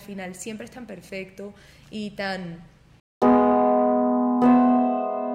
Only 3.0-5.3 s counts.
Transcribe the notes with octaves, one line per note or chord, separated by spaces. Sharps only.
G#3 B3
B3 C5 E5